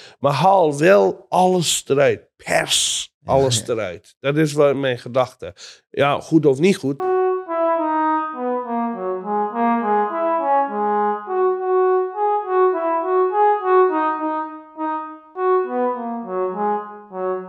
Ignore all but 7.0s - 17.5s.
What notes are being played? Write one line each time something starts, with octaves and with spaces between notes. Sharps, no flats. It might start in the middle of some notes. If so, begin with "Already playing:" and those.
Already playing: F#4
E4
D#4
B3
A#3
F#3
G#3
A#3
G#3
E4
C#4
G#3
F#4
F#4
G#4
F#4
E4
F#4
G#4
F#4
D#4
D#4
D#4
F#4
B3
A#3
F#3
G#3
F#3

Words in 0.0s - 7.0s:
Maar haal wel alles eruit. Pers alles eruit. Dat is wat mijn gedachte. Ja, goed of niet goed.